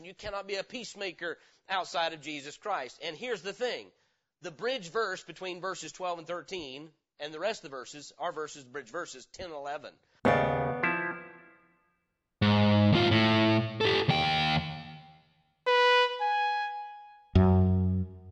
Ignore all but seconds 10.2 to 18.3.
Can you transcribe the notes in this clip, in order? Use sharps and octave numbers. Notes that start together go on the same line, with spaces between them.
D#2 C#3 B3 D5
F3 E4
G#2
D#2 F4
A2
G4 A4
D#2 G5
B4
G#5
F#2